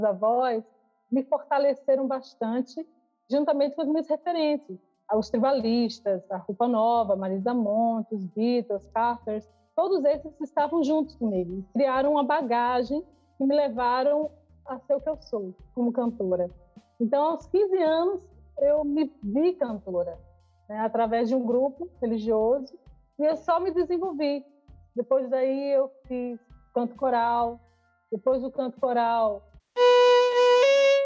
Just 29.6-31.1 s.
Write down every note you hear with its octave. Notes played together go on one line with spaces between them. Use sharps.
B4
B4
C#5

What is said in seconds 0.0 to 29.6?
avós, me fortaleceram bastante, juntamente com os meus referentes, os tribalistas, a Roupa Nova, Marisa Monte, os Beatles, Carters, todos esses estavam juntos comigo, criaram uma bagagem que me levaram a ser o que eu sou como cantora. Então, aos 15 anos, eu me vi cantora, né, através de um grupo religioso, e eu só me desenvolvi. Depois daí, eu fiz canto coral. Depois do canto coral,